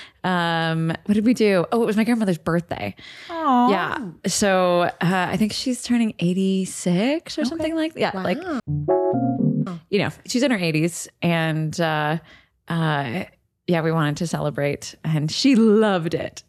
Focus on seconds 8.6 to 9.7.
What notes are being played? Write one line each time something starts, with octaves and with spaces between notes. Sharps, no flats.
F2 D3
E4 F#4 C#5 E5 G#5
B2 A#3 C4 C#4 F5
D3 D#3 G3 A#3 C4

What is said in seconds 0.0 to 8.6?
Um, what did we do? Oh, it was my grandmother's birthday. Oh yeah. So uh, I think she's turning 86 or something like that. Yeah, like